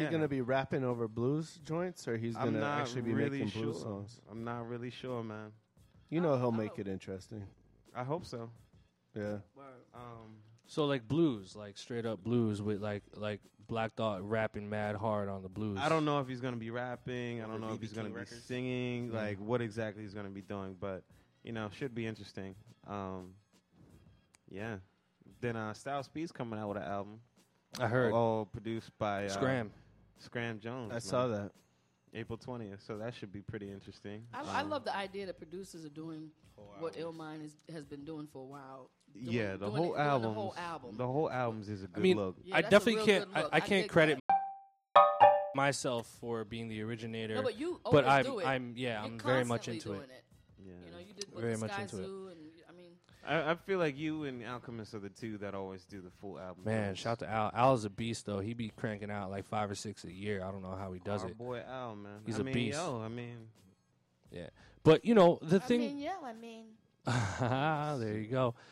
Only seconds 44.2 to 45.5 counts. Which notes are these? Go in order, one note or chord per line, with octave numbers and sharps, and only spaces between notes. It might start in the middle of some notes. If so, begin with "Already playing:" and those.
G5
D5 F5 G5 B5 C#6 D#6
D5 G5 G#5 A#5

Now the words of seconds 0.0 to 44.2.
he going to be rapping over blues joints, or he's going to not actually be really making sure. blues songs? I'm not really sure, man. You know, he'll make it interesting. I hope so. Yeah. But, um, so like blues, like straight up blues with like like Black Thought rapping mad hard on the blues. I don't know if he's gonna be rapping. I don't Over know if BB he's gonna King be Records? singing. Like what exactly he's gonna be doing, but you know, should be interesting. Um, yeah. Then uh, Styles P's coming out with an album, I heard all produced by uh, Scram. Scram Jones. I saw that. April twentieth, so that should be pretty interesting. I, I Um, love the idea that producers are doing what Illmind is, has been doing for a while. Doing- yeah, the whole it- album. The whole album. The whole albums is a good I mean, look. Yeah, I definitely can't. I, I I can't dig credit that.